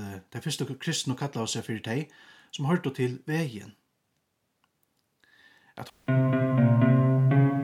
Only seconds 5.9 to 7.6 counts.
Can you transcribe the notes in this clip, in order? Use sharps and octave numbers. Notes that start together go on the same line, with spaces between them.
C3
C3
A#2
C3
C#3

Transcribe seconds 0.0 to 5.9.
de første kristne kallet seg for deg som hørte til veien. At